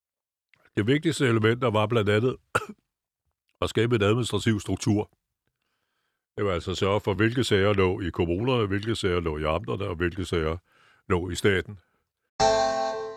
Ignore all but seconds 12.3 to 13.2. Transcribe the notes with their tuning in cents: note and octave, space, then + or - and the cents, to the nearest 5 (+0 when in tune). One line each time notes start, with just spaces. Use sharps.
A3 +0 C4 +10 G5 +0